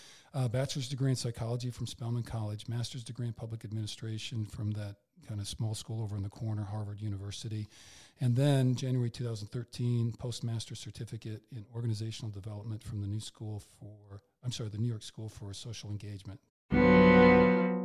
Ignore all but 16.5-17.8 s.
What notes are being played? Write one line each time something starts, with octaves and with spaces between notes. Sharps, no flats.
B1 G2 D3 F3 F#3 B3